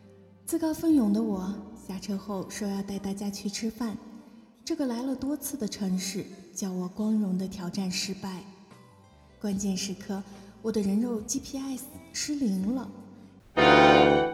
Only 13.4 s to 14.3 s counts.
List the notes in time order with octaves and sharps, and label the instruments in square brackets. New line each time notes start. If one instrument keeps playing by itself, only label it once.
[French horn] D2 [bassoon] E3 [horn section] G3 D#4 F4 [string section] F#5 G5